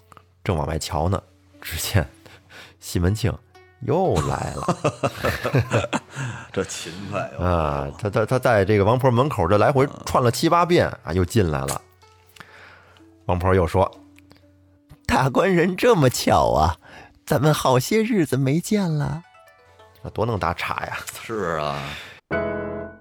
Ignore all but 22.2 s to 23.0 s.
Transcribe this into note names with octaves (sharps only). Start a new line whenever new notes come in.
F1 E3 G#3 E5 F#6 C#7